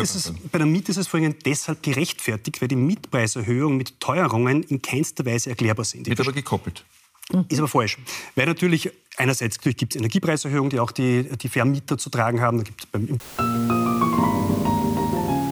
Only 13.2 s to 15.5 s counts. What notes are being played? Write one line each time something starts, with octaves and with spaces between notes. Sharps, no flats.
A#2 E6
A#2
F3 D#6
A#2 D6
E3 C#6
C6
G#1 A#5
B5
G2
G#1
D#2 A#5
D#2
D#2 A#5
F3 A5
C#3 G#5